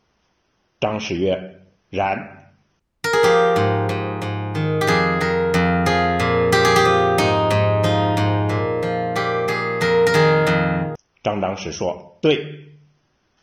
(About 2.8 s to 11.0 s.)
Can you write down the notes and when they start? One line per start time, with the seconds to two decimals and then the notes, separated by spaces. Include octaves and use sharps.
3.04 A#4
3.13 G#4
3.23 F3 G4
3.56 G#2
3.89 G#2
4.22 G#2
4.55 D#3
4.81 G4
4.87 F2 G#4
5.21 F2 A#4
5.54 F2
5.86 F3 G#4
6.20 A#2
6.52 A#2 G4
6.65 G#4
6.76 G4
6.85 F3
7.18 G#2 D#4
7.51 G#2
7.83 F3 D#4
8.17 G#2
8.49 A#2
8.83 F3
9.16 A#2 G4
9.48 A#2 G#4
9.81 F2 A#4
10.07 A#4
10.14 D#3 G#4
10.47 F2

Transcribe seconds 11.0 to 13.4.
张长史说：“对。”